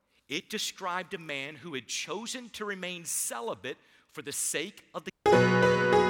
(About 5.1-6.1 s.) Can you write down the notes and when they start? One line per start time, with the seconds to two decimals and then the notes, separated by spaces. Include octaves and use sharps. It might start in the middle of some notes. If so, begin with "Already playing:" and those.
5.26 G#4
5.32 B2 F#3 B4
5.62 B4
5.93 G#4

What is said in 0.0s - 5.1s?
it described a man who had chosen to remain celibate for the sake of the